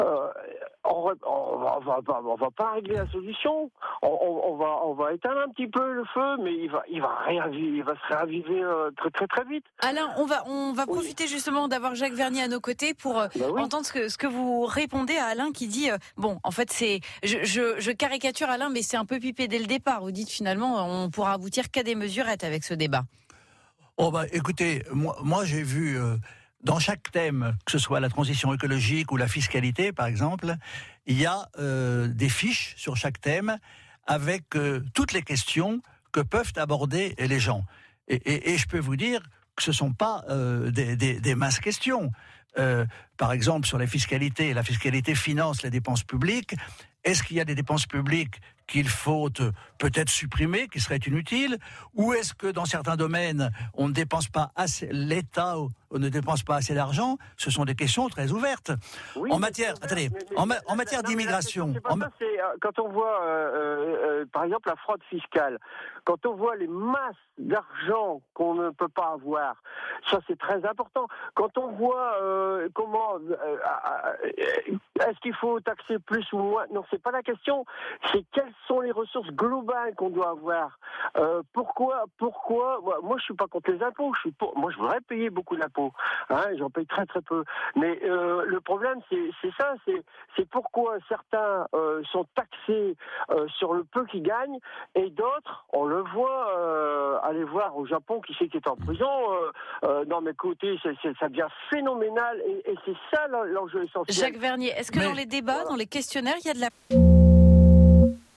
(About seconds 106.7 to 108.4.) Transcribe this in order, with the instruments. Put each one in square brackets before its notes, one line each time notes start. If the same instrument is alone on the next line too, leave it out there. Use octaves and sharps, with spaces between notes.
[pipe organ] D#2 F3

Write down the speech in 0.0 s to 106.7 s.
on, on, va, on va pas régler la solution. On, va, on va éteindre un petit peu le feu, mais il va, il va, réaviver, il va se réaviver très très très vite. Alain, on va, on va profiter justement d'avoir Jacques Vernier à nos côtés pour bah entendre ce que, ce que vous répondez à Alain qui dit bon, en fait c'est, je, je, je caricature Alain, mais c'est un peu pipé dès le départ vous dites finalement on pourra aboutir qu'à des mesurettes avec ce débat Oh bah écoutez, moi, j'ai vu euh, dans chaque thème, que ce soit la transition écologique ou la fiscalité par exemple, il y a euh, des fiches sur chaque thème avec euh, toutes les questions que peuvent aborder les gens. Et, je peux vous dire que ce sont pas des, masses questions. Par exemple, sur la fiscalité, la fiscalité finance les dépenses publiques. Est-ce qu'il y a des dépenses publiques qu'il faut peut-être supprimer, qui seraient inutiles? Ou est-ce que dans certains domaines, on ne dépense pas assez, l'État ne dépense pas assez d'argent? Ce sont des questions très ouvertes. en matière, attendez, en, matière d'immigration. Quand on voit, euh, euh, euh, par exemple, la fraude fiscale, quand on voit les masses d'argent qu'on ne peut pas avoir, ça c'est très important. Quand on voit comment, est-ce qu'il faut taxer plus ou moins? Non, c'est pas la question. C'est quelles sont les ressources globales qu'on doit avoir. Euh, pourquoi, pourquoi? Moi, je suis pas contre les impôts. Moi, je voudrais payer beaucoup d'impôts. Hein, J'en paye très très peu. Mais euh, le problème, c'est ça. C'est pourquoi certains euh, sont taxés euh, sur le peu qu'ils gagnent et d'autres, on le voit. Euh, aller voir au Japon qui sait qui est en prison. Euh, non, mais écoutez, ça devient phénoménal et c'est ça l'enjeu essentiel. Jacques Vernier, est-ce que dans les débats, dans les questionnaires, il y a de la